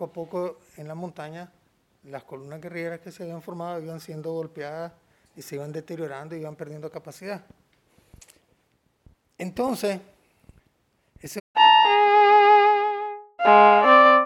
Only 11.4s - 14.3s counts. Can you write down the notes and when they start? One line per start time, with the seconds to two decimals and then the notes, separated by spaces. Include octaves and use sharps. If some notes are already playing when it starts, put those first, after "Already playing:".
11.57 A5 A#5
11.88 G#4
13.41 G#3 F5
13.84 C4 D5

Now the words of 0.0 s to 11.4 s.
a poco en la montaña las columnas guerrilleras que se habían formado iban siendo golpeadas y se iban deteriorando y iban perdiendo capacidad. Entonces, esa